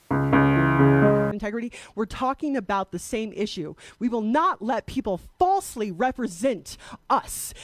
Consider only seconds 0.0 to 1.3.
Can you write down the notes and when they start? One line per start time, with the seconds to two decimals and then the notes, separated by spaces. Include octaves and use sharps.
0.11 C#2
0.33 C#2
0.56 E3
0.79 C#3
1.02 G#3